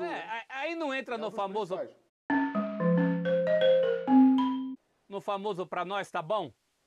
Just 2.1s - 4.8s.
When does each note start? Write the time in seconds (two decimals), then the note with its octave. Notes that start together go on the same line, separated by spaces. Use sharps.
2.30 C#4
2.55 G#3
2.80 F3
2.98 C#4
3.25 C5
3.47 D#5
3.61 C5
3.83 A#4
4.08 C4
4.38 B5